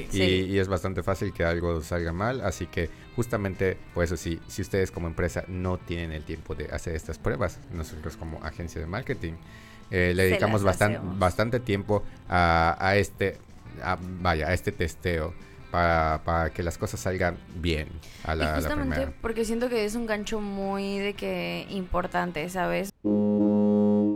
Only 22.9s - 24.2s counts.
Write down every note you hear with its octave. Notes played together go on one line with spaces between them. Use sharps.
G#2
G#2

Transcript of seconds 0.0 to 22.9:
y, es bastante fácil que algo salga mal. Así que justamente por eso, si, si ustedes como empresa no tienen el tiempo de hacer estas pruebas, nosotros como agencia de marketing eh, le dedicamos bastante, bastante tiempo a, este, vaya, a este testeo. Para, para, que las cosas salgan bien a la, justamente porque siento que es un gancho muy de que importante, ¿sabes?